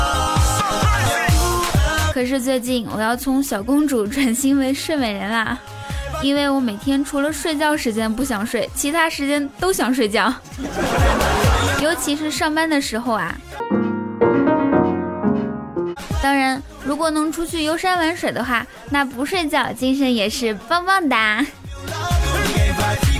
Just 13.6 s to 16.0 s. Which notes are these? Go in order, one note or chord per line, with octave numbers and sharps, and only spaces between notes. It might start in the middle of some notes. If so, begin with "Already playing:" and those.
Already playing: A#4
G#2 F3 A#3
B1 A#2 F3 A#3 A#4
C#4
D#4
C#4
F#2 F3 A#3 D#4
D#2 C#3 G#3
F3